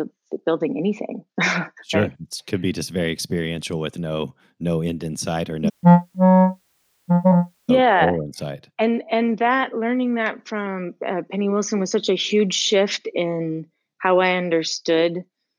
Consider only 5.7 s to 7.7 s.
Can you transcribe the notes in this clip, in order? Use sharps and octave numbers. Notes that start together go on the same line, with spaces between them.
F3
F#3
F3
F#3
F3